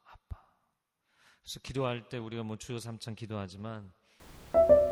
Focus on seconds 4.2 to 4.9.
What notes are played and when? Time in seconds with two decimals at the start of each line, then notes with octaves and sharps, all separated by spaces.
4.54 E5
4.69 D5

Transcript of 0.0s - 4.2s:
아빠. 그래서 기도할 때 우리가 뭐 주여 삼창 기도하지만